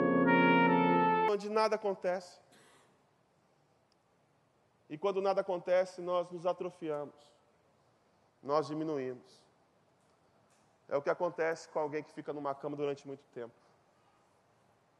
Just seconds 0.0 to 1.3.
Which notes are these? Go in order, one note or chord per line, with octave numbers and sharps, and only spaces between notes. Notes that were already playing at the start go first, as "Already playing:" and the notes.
Already playing: F2 C#3 F3 A#3 C#5
A#4
A4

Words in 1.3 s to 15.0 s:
onde nada acontece. E quando nada acontece, nós nos atrofiamos, nós diminuímos. É o que acontece com alguém que fica numa cama durante muito tempo.